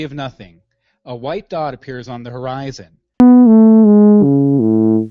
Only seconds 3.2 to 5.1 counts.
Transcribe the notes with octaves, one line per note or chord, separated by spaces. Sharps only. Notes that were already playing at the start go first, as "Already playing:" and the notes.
Already playing: B3
A3
G#3
C#3
A2